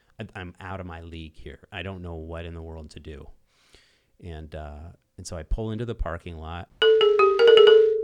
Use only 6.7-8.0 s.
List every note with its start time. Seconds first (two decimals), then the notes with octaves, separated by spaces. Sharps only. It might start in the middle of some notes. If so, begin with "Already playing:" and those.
6.82 A4
7.01 G#4
7.19 G4
7.39 A#4
7.48 A4
7.57 G#4
7.67 A4